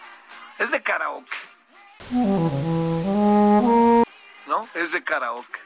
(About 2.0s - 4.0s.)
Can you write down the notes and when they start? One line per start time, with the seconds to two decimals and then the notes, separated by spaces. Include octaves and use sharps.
2.11 B3
2.24 G3
2.37 E3
2.50 C#3
2.62 E3
3.04 G3
3.14 G#3
3.61 B3
3.66 A#3